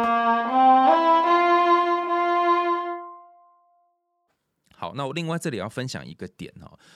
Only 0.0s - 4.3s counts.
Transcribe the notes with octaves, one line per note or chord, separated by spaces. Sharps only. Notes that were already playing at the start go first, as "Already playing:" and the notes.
Already playing: A#3
C4
E4
F4
F4